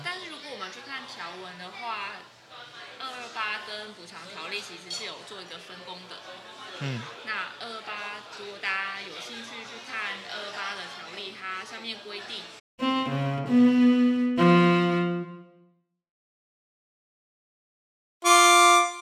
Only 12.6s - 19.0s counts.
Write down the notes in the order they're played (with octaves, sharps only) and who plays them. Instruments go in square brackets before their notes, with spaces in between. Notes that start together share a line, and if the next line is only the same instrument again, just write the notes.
[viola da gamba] C4
C#3
B3
F3
[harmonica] F4 D6